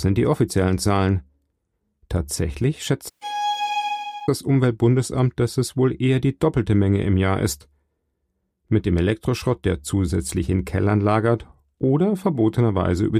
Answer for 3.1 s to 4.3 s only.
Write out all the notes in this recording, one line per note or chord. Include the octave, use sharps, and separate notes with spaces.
G#5